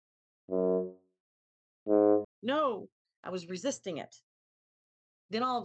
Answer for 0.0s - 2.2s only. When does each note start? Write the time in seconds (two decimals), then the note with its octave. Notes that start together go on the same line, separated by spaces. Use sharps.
0.51 F#2
1.88 G#2